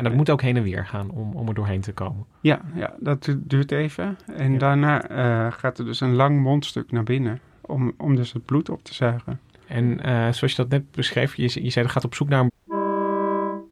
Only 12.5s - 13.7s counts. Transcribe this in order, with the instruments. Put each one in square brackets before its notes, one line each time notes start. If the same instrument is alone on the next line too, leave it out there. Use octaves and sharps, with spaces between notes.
[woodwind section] G3 G#3 E4 G4